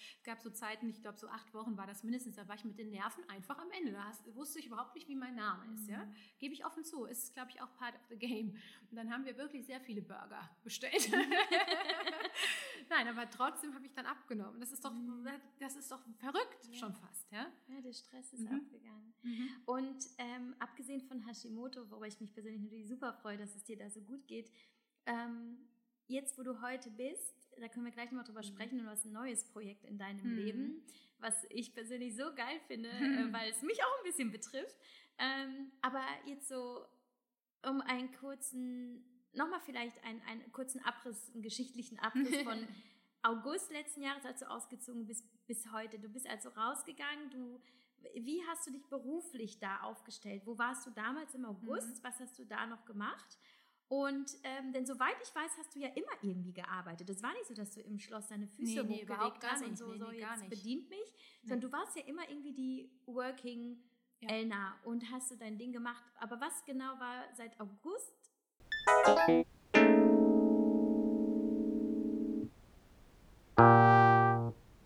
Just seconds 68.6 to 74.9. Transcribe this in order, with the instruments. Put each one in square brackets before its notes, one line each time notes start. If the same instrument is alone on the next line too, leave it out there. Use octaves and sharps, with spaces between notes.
[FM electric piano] A6
G#4 B4 D#5 E5 F#5
G#3 C4 D4 G#4 C5 F5
E4 G#5 A5
E3 B3
[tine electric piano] A3 A#3 C#4 D#4 G#4 A4
[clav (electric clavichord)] A#2 [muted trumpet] G4